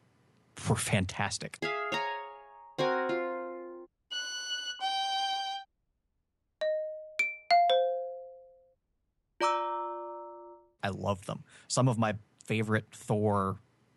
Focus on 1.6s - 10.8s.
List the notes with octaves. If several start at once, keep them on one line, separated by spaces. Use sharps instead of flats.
G#4 E5 F5
C#5 G#5 A#5
C4 F#4 A#4 G#5
F4
F#6
G5
D#5
D7
F5
C5
F4 D5 A#5 D6 E6